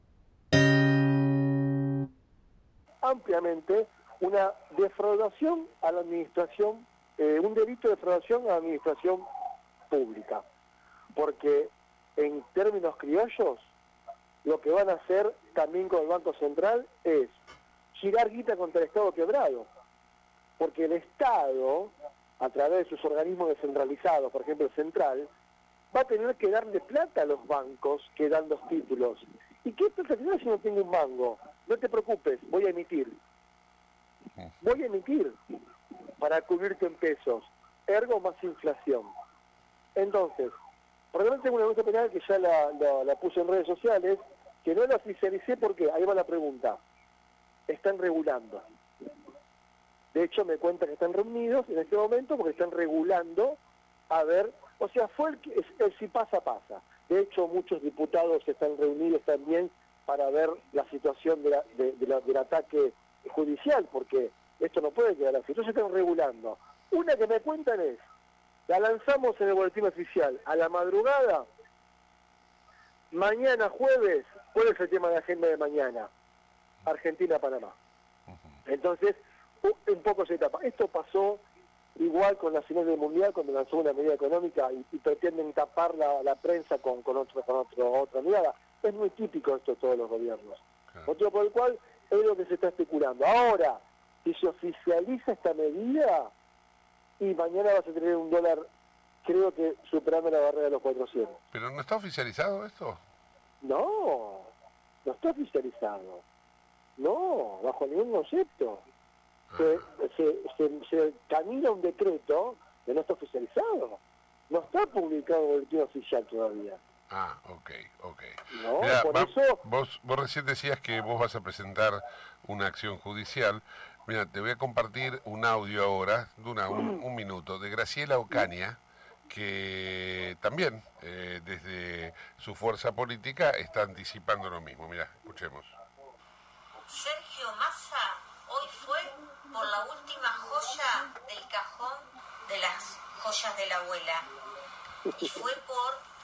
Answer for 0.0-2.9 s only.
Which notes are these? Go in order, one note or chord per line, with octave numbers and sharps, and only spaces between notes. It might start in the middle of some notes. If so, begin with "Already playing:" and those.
C#3 G4 D#5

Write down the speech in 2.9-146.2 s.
ampliamente una defraudación a la administración, eh, un delito de defraudación a la administración pública. Porque en términos criollos, lo que van a hacer también con el Banco Central es girar guita contra el Estado quebrado. Porque el Estado, a través de sus organismos descentralizados, por ejemplo el Central, va a tener que darle plata a los bancos que dan los títulos. ¿Y qué plata si no tengo un mango? No te preocupes, voy a emitir. Voy a emitir para cubrirte en pesos. Ergo más inflación. Entonces, realmente tengo una denuncia penal que ya la, la- la puse en redes sociales, que no la oficialicé porque, ahí va la pregunta, están regulando. De hecho, me cuenta que están reunidos en este momento porque están regulando a ver, o sea, fue el, es- el si pasa, pasa. De hecho, muchos diputados están reunidos también para ver la situación de la- de- de la- del ataque judicial, porque esto no puede quedar así. Entonces están regulando. Una que me cuentan es, la lanzamos en el boletín oficial a la madrugada, mañana jueves, ¿cuál es el tema de agenda de mañana? Argentina-Panamá. Entonces, un poco se tapa. Esto pasó igual con la final del Mundial cuando lanzó una medida económica y, y pretenden tapar la, la prensa con, con, otro, con otro- otra mirada. Es muy típico esto de todos los gobiernos. Motivo por el cual es lo que se está especulando. Ahora, si se oficializa esta medida y mañana vas a tener un dólar, creo que superando la barrera de los 400. ¿Pero no está oficializado esto? No, no está oficializado. No, bajo ningún concepto. Se, se, se- se camina un decreto que no está oficializado. No está publicado en el boletín oficial todavía. Ah, ok, ok. No, Mirá, por va- eso... vos, vos recién decías que vos vas a presentar una acción judicial. Mira, te voy a compartir un audio ahora, de una, un, un minuto, de Graciela Ocaña, que también eh, desde su fuerza política está anticipando lo mismo. Mira, escuchemos. Sergio Massa hoy fue por la última joya del cajón de las joyas de la abuela y fue por